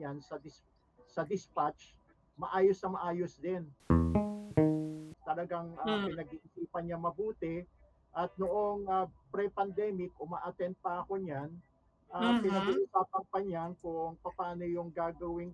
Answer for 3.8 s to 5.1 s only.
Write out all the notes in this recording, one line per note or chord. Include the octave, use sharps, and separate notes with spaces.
E2
G#3
D#3